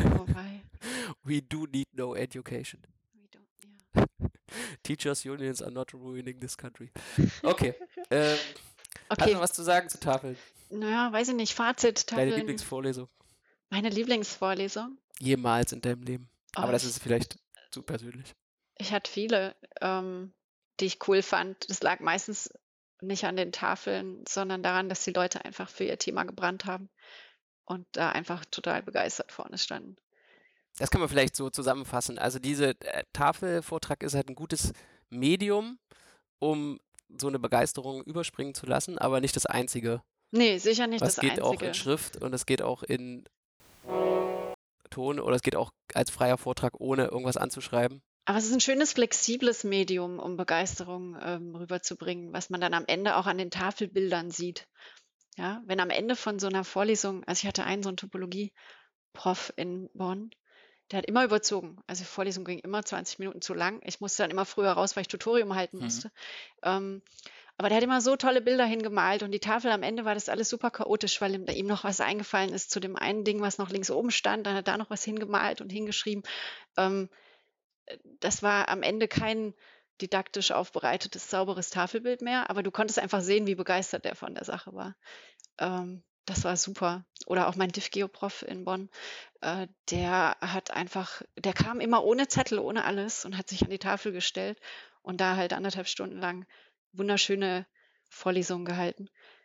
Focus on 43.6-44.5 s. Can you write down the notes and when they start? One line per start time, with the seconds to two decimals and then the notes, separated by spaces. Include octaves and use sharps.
43.85 E2 B2 F#3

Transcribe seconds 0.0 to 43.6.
wobei. We do need no education. we don't- ja. Teachers unions are not ruining this country. Okay. ähm, Hast du Okay, was zu sagen zu Tafeln? naja, weiß ich nicht. Fazit. Deine Tafeln. Lieblingsvorlesung? Meine Lieblingsvorlesung. Jemals in deinem Leben. Oh, Aber das ist vielleicht zu persönlich. Ich hatte viele, ähm, die ich cool fand. Das lag meistens nicht an den Tafeln, sondern daran, dass die Leute einfach für ihr Thema gebrannt haben und da einfach total begeistert vorne standen. Das kann man vielleicht so zusammenfassen. Also diese äh, Tafelvortrag ist halt ein gutes Medium, um so eine Begeisterung überspringen zu lassen, aber nicht das einzige. Nee, sicher nicht Was das geht auch Einzige. in Schrift und es geht auch in